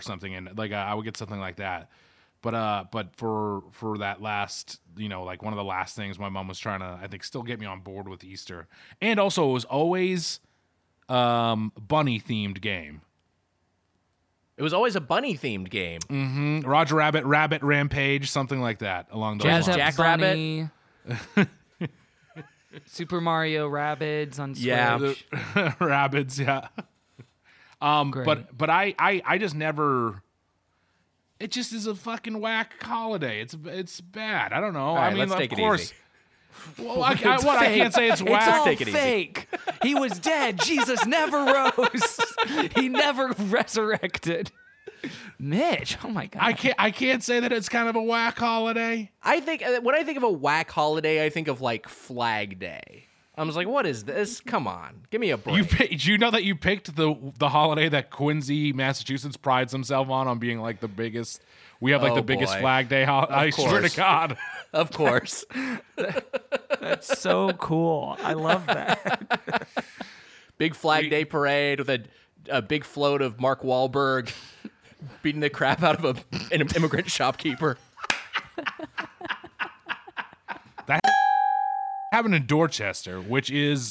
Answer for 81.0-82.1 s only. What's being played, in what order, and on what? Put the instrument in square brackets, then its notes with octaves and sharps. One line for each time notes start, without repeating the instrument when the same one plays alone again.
[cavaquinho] G5 G#5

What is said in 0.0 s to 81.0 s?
something, and like uh, I would get something like that. But uh, but for for that last, you know, like one of the last things my mom was trying to, I think, still get me on board with Easter, and also it was always um bunny themed game. it was always a bunny themed game. mm-hmm. Roger Rabbit, Rabbit Rampage, something like that along those Jazz lines. Jack Bunny, Super Mario rabbits on Switch. Yeah. Rabbits, yeah. Um, Great. but but I, I I just never it just is a fucking whack holiday. It's it's bad. I don't know. All I right, mean, let's of take it course. easy. Well, I, I, what I can't say it's It's whack. all Take it easy. fake. He was dead. Jesus never rose. he never resurrected. Mitch, oh my god. I can't. I can't say that it's kind of a whack holiday. I think uh, when I think of a whack holiday, I think of like Flag Day. I was like, what is this? Come on, give me a break. You pi- do you know that you picked the the holiday that Quincy, Massachusetts prides himself on on being like the biggest. We have like Oh, the biggest boy. Flag Day. Ho- I swear to God. of course. That's so cool. I love that. big Flag Day parade with a, a big float of Mark Wahlberg beating the crap out of a, an immigrant shopkeeper. That